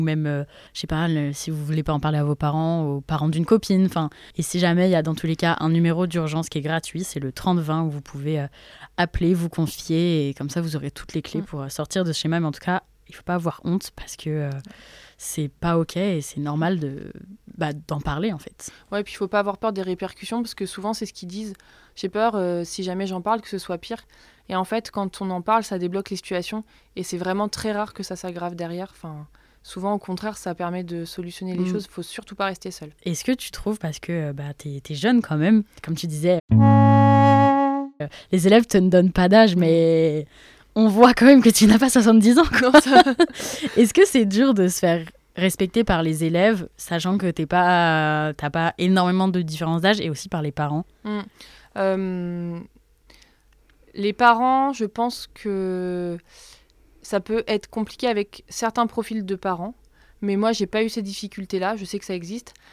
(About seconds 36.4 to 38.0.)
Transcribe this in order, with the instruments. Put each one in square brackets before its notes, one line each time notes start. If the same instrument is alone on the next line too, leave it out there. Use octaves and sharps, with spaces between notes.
[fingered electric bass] A2 [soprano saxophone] C#4